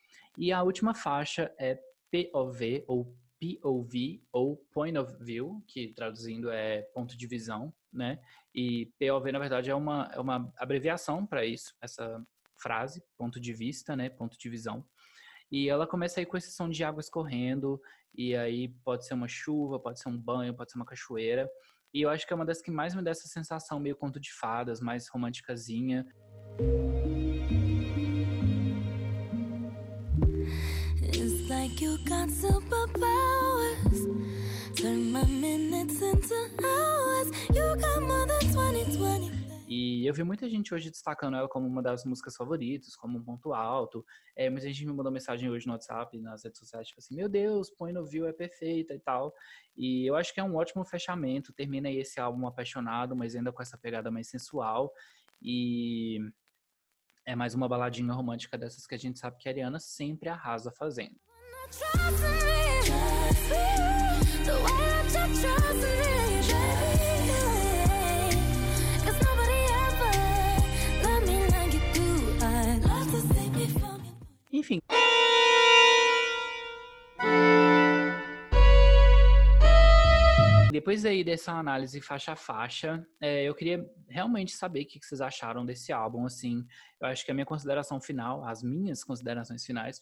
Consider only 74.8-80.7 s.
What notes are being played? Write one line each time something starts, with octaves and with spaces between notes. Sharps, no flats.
A#4 B4
F3 D4 A4 F#5 B5
G1 B4 C#5
D#5 E5
B1
G#2